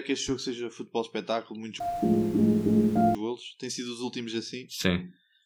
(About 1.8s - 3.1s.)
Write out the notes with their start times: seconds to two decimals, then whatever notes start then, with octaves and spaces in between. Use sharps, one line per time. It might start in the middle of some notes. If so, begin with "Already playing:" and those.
Already playing: F5
2.02 A2 F3 G#3
2.34 A2 F3 G#3
2.66 A2 F3 G#3
2.95 A2 F3 F5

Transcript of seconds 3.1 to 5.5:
golos. Tem sido os últimos assim. Sim.